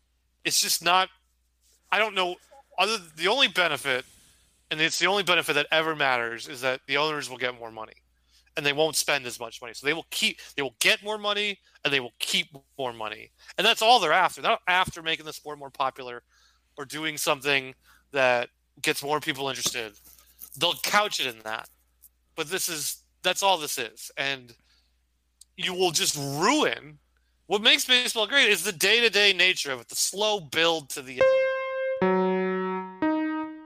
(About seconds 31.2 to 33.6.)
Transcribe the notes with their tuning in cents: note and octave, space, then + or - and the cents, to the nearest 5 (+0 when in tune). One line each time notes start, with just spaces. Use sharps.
C5 +10
F#3 +15
D#4 +5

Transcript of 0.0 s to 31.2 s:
it's just not. I don't know. Other the only benefit, and it's the only benefit that ever matters, is that the owners will get more money, and they won't spend as much money. So they will keep, they will get more money, and they will keep more money, and that's all they're after. They're not after making the sport more popular, or doing something that gets more people interested. They'll couch it in that, but this is that's all this is, and you will just ruin what makes baseball great is the day-to-day nature of it the slow build to the